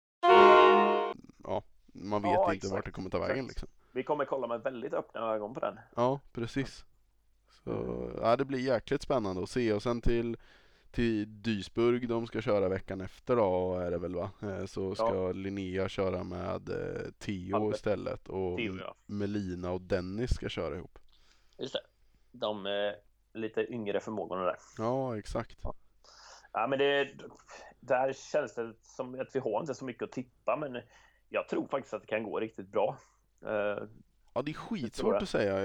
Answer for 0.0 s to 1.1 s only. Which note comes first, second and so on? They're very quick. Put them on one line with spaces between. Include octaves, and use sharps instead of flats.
F4 F#4 A#4 G#3 D#4